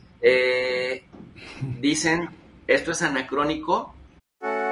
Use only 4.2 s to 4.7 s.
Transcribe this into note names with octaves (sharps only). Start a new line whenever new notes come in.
A3 C#4 F#4 A4 F#5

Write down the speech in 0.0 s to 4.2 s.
eh, dicen esto es anacrónico